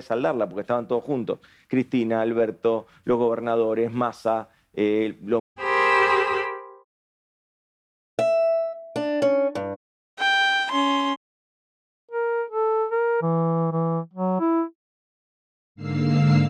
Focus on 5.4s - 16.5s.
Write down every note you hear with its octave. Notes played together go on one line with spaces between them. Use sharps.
G4 G#4 A#4 C5 B5 E6
E5
D4
C#4
G2
G5
C#4 C6
A#4
A4
A#4
E3
E3
F#3
E4
G#2 D3 A#3 F5 E6 C7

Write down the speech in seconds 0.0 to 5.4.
saldarla, porque estaban todos juntos. Cristina, Alberto, los gobernadores, Massa, eh,